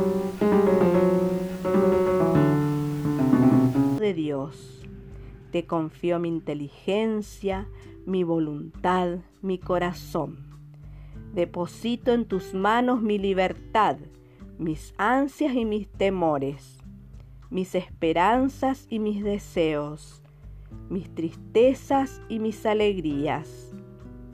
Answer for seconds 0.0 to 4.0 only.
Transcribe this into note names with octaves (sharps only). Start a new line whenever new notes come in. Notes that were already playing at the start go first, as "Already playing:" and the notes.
Already playing: F#3 G3
G#3
G3
F#3
F3
F#3
F#3
G3
F#3
F#3
F#3
E3
D3
D3
C3
B2
C3
B2
C#3